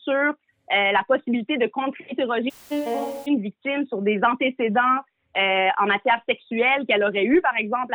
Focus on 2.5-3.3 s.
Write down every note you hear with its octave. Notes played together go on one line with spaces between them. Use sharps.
D4
A#3
C#4